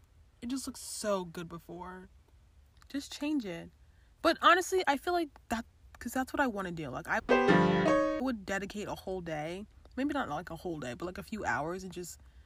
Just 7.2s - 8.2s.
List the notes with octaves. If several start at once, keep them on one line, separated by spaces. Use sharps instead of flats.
B3 G4 C5
G2 D3 F3 G3
D#4 C#5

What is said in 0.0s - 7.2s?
It just looks so good before. just change it but honestly i feel like that because that's what i want to do like i